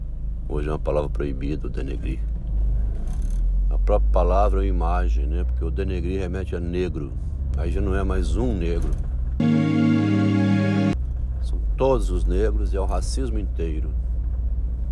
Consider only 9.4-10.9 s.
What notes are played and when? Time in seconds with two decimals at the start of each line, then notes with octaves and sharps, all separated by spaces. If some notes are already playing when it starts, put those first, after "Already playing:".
Already playing: G#2 D#3 A#3 C#4 C#5 F5
9.92 G#2 D#3 G3 C#4
10.31 F5 G#5